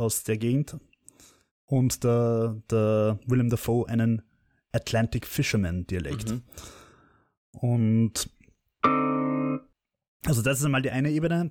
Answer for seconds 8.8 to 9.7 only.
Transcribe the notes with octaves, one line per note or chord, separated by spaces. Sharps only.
D3 C4 D#4 A4 D6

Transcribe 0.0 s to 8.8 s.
aus der Gegend. Und der, der Willem Dafoe einen Atlantic Fisherman Dialekt. Mhm. Und